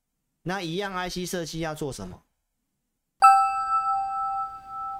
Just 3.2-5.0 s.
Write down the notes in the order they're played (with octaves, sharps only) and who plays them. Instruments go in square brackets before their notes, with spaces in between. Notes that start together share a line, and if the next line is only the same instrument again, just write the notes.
[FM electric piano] G5 E6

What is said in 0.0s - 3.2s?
那一样 IC 设计要做什么？